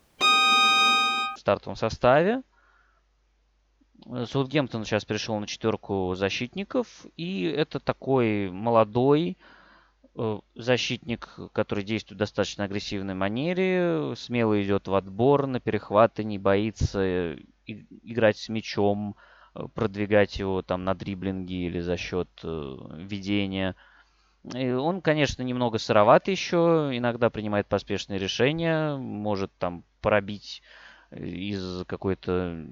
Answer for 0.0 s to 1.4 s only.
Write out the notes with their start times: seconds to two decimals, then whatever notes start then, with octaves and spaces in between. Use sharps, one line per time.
0.22 G5 D#6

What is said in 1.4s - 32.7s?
стартовом составе. Саутгемптон сейчас перешел на четверку защитников. И это такой молодой, Э, защитник, который действует в достаточно агрессивной манере, смело идет в отбор, на перехваты, не боится играть с мячом, э, продвигать его там на дриблинге или за счет э, ведения. И он, конечно, немного сыроват еще, иногда принимает поспешные решения, может там пробить из какой-то